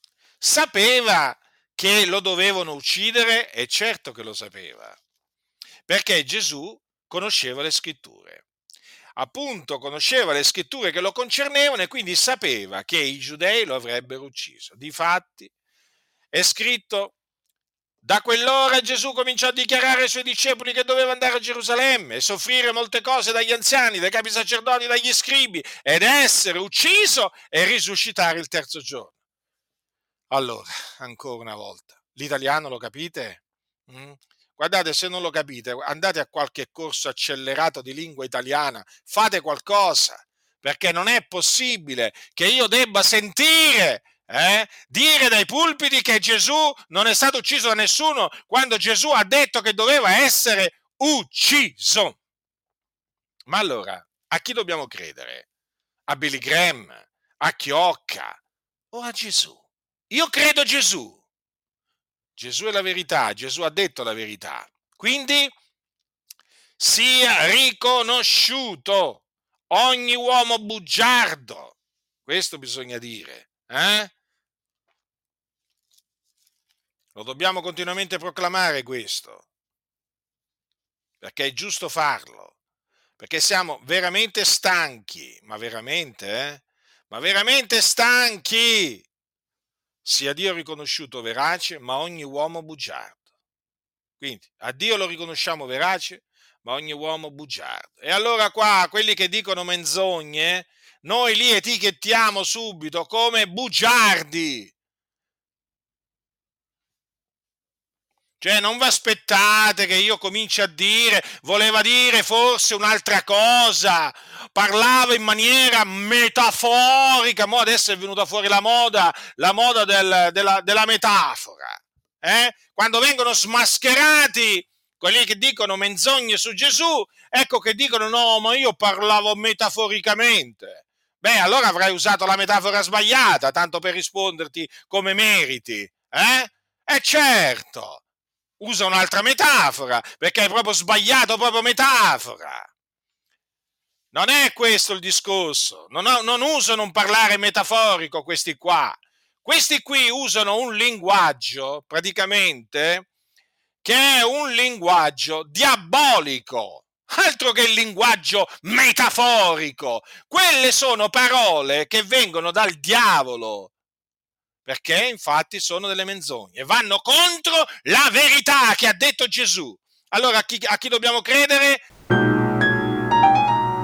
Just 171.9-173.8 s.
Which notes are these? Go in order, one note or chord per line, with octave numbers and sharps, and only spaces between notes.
B1 A#2 G#3 D#4 G6
G#6
A#5
G5
G#5
A#5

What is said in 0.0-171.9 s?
sapeva che lo dovevano uccidere? E certo che lo sapeva, perché Gesù conosceva le scritture appunto conosceva le scritture che lo concernevano e quindi sapeva che i giudei lo avrebbero ucciso. Difatti è scritto da quell'ora Gesù cominciò a dichiarare ai suoi discepoli che doveva andare a Gerusalemme e soffrire molte cose dagli anziani, dai capi sacerdoti, dagli scribi ed essere ucciso e risuscitare il terzo giorno. Allora, ancora una volta, l'italiano lo capite? Mm? Guardate, se non lo capite, andate a qualche corso accelerato di lingua italiana, fate qualcosa, perché non è possibile che io debba sentire eh, dire dai pulpiti che Gesù non è stato ucciso da nessuno quando Gesù ha detto che doveva essere ucciso. Ma allora, a chi dobbiamo credere? A Billy Graham, a Chiocca o a Gesù? Io credo Gesù. Gesù è la verità, Gesù ha detto la verità. Quindi sia riconosciuto ogni uomo bugiardo. Questo bisogna dire. Eh? Lo dobbiamo continuamente proclamare questo, perché è giusto farlo, perché siamo veramente stanchi, ma veramente, eh? Ma veramente stanchi sia Dio riconosciuto verace, ma ogni uomo bugiardo. Quindi a Dio lo riconosciamo verace, ma ogni uomo bugiardo. E allora qua quelli che dicono menzogne, noi li etichettiamo subito come bugiardi. Cioè, non vi aspettate che io cominci a dire, voleva dire forse un'altra cosa, parlava in maniera metaforica, mo adesso è venuta fuori la moda, la moda del, della, della, metafora. Eh? Quando vengono smascherati quelli che dicono menzogne su Gesù, ecco che dicono no, ma io parlavo metaforicamente. Beh, allora avrai usato la metafora sbagliata, tanto per risponderti come meriti. Eh? E certo, usa un'altra metafora, perché hai proprio sbagliato proprio metafora. Non è questo il discorso, non, ho, non usano un parlare metaforico questi qua. Questi qui usano un linguaggio, praticamente, che è un linguaggio diabolico, altro che il linguaggio metaforico. Quelle sono parole che vengono dal diavolo, perché infatti sono delle menzogne, vanno contro la verità che ha detto Gesù. Allora a chi, a chi dobbiamo credere?